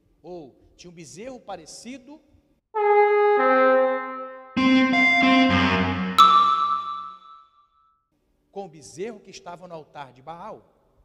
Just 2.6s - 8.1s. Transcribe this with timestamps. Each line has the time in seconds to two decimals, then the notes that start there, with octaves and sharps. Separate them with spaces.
2.77 G#4
3.38 C4
4.57 C4
4.93 F5
5.23 C4
5.50 F#2
6.18 D6 E6